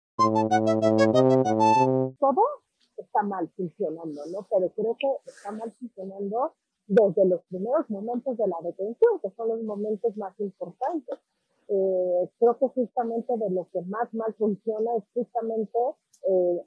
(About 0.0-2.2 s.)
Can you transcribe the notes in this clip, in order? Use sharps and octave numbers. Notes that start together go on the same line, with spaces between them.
A2 C6
A5
A2 F#5
E5
A2 E5
C#5
C3 D#5
E5
A2 F#5
A5
C3